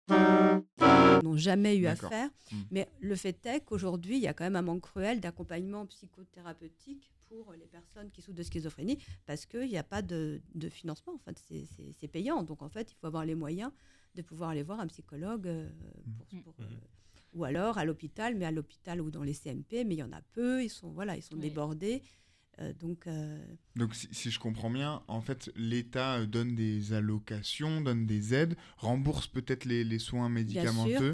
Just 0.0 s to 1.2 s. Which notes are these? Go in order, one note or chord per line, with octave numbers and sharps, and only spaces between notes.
F#3 G3 D#4
F#2 C3 F#3 E4 A#4 D5